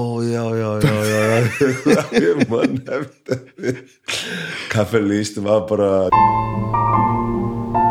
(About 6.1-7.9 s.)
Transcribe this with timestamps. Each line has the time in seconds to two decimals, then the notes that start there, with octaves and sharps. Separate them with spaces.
6.12 A2 G3 A5 C6
6.53 A2 G3
6.73 A#5 D6
6.88 D6
6.93 A#2 G3 A5 C6
7.34 A#2 G3
7.75 A#2 F5 A5